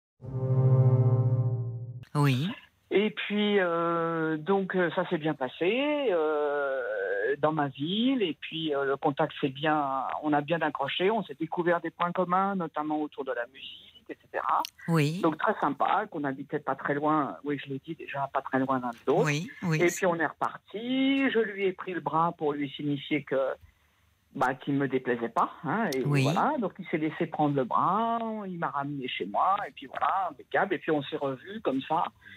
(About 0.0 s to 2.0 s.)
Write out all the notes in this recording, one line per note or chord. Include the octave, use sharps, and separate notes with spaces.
A#1 C3